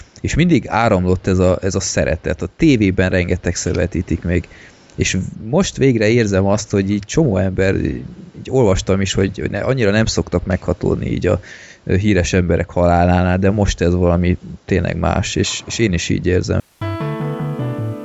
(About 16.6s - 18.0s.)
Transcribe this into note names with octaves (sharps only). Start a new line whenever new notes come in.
G2 E4
D3 A3
D3 B3
D3 B3
B2 D4
A2